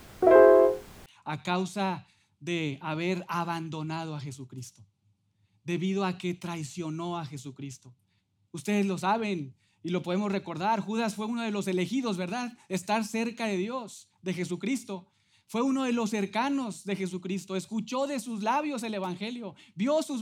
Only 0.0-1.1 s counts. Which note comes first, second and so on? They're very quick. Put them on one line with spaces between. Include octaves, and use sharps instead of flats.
F#4 E4 C5 G#4